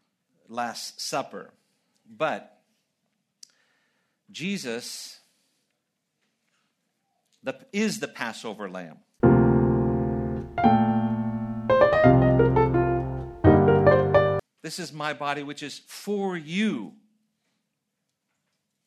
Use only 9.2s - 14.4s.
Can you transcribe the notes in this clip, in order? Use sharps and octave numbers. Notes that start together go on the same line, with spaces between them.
D2 C3 F3 A#3
F5
A#2 A3 G5
C5
D5
D#5
C2 C3 F3 F5
D#5
A#4
A4
F4
G2 D3 G3 A#3 D#4
A#4
D5
C5
D5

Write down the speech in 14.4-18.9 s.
This is my body, which is for you.